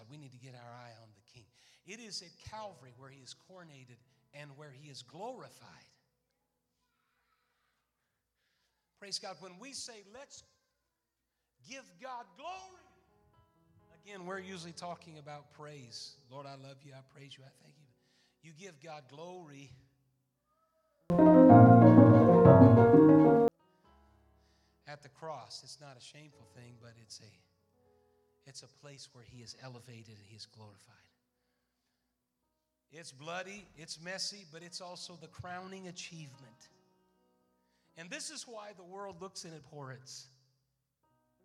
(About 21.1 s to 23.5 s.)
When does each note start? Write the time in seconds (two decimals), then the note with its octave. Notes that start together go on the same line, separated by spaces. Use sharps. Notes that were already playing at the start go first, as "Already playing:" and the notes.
Already playing: F3
21.18 D#4
21.26 D#5
21.34 C4
21.49 A#2 F5
21.65 F3 F5
21.81 D#4 C#5
21.97 A#2 C#5
22.10 A#3 C#5
22.22 C5
22.29 F3
22.34 A#4
22.45 C2 C#5
22.61 A#2
22.76 A#3
22.93 D#3
23.09 C#4
23.24 A#3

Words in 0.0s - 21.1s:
We need to get our eye on the King. It is at Calvary where he is coronated and where he is glorified. Praise God. When we say, let's give God glory, again, we're usually talking about praise. Lord, I love you. I praise you. I thank you. You give God glory